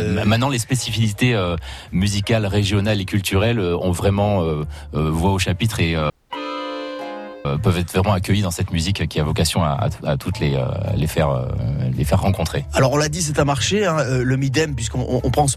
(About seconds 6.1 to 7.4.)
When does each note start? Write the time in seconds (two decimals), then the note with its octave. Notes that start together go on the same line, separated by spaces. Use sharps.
6.33 D4 F4 A4 B4 C5 B5 C6 D#6
6.99 F#3 G#3 F4 G#4